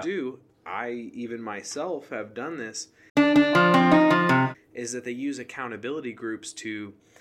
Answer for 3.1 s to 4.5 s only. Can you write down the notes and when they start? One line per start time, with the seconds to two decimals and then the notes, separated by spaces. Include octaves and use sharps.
3.17 D4
3.36 D4
3.55 F3
3.74 C4
3.92 D#4
4.10 F3
4.29 C3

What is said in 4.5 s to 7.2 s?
is that they use accountability groups to